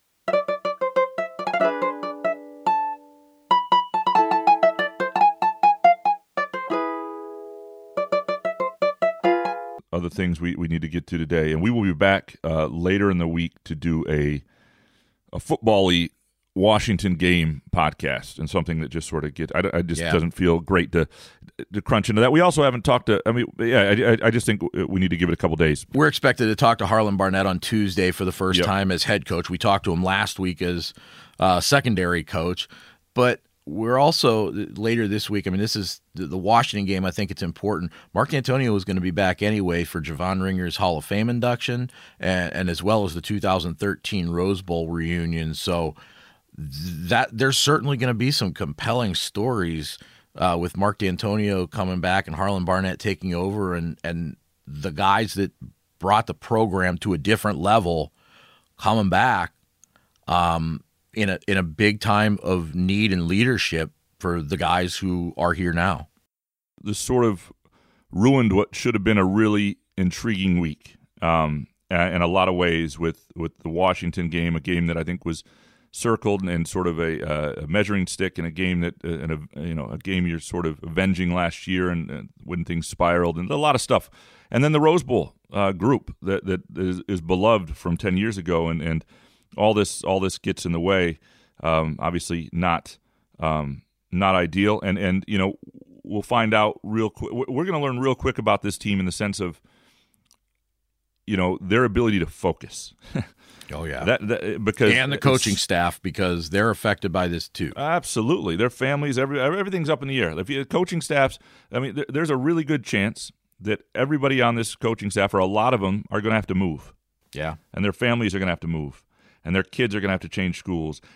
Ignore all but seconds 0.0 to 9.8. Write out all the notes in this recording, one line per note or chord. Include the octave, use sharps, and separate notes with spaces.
E5
D5
D5
D5
C5
C5
E5
D5
G#5
F5
D4 G#4 B4 E5
C5
D5
E5
A5
B5
B5
A5
B5
E4 A4 A5
A5
G#5
E5
D5
C5
A5
G#5
A5
G#5
F5
G#5
D5
C5
E4 G#4 B4
D5
D5
D5
E5
C5
D5
E5
F4 G#4 B4 F5
G#5